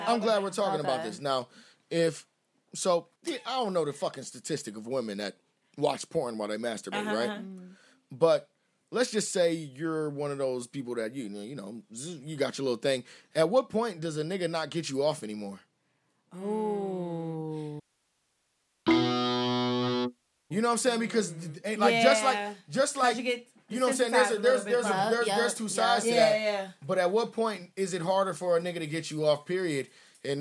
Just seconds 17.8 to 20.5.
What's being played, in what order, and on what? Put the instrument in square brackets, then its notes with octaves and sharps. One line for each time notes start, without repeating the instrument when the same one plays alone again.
[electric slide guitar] B3 F#4 [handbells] E4 C7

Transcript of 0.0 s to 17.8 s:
not. I'm glad we're talking about this now. If so, I don't know the fucking statistic of women that watch porn while they masturbate, Uh-huh. right? But let's just say you're one of those people that you know, you know, you got your little thing. At what point does a nigga not get you off anymore? Oh,